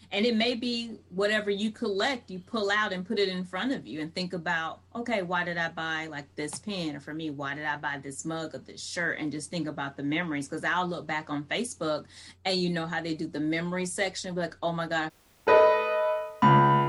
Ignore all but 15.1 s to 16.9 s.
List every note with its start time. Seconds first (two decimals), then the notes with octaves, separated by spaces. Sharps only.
15.47 A4 B4 D#5
16.42 C#2 B5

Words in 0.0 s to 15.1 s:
And it may be whatever you collect, you pull out and put it in front of you and think about, okay, why did I buy like this pen? Or for me, why did I buy this mug or this shirt? And just think about the memories. Cause I'll look back on Facebook and you know how they do the memory section, be like, oh my God, I